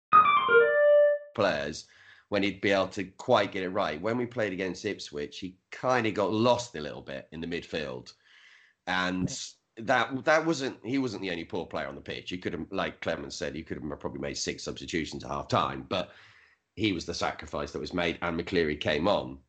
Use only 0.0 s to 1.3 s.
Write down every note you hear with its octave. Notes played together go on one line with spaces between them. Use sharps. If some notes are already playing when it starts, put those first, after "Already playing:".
D#6
D6
C6
A#4
D5